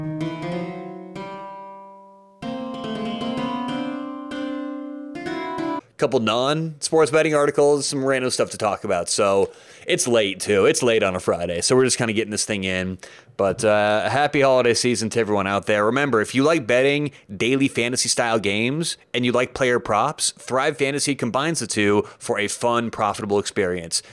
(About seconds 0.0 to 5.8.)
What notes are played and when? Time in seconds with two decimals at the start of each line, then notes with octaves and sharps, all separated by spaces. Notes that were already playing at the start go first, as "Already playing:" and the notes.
Already playing: D#3
0.21 E3
0.42 F3
0.52 F#3
1.16 G3
2.42 A#3 C4
2.74 A#3
2.84 A3
2.95 G#3
3.05 A#3
3.21 A#3 C4
3.37 B3 C#4
3.68 C4 D4
4.31 C4 D4
5.15 F4
5.26 E4 F#4
5.58 D4 E4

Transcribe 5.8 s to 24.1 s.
couple non-sports betting articles, some random stuff to talk about. So it's late too. It's late on a Friday, so we're just kind of getting this thing in. But uh, happy holiday season to everyone out there. Remember, if you like betting daily fantasy style games and you like player props, Thrive Fantasy combines the two for a fun, profitable experience.